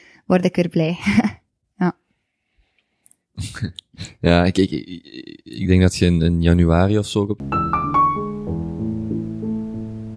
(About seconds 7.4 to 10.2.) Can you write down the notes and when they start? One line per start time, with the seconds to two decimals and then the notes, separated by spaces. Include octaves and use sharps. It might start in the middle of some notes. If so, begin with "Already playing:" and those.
Already playing: C#2
7.52 E2 E6
7.73 D6
7.84 D3
7.94 C#6
8.15 G#3
8.47 E2
8.79 A2
9.11 E3
9.42 A3
9.74 A2